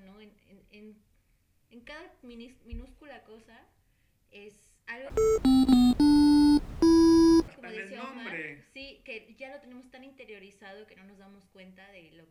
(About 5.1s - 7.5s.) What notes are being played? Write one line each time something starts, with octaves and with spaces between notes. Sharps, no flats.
A4
C4
C4
B3
D4
E4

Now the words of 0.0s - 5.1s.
¿no? En, en, en, en cada minúscula cosa es algo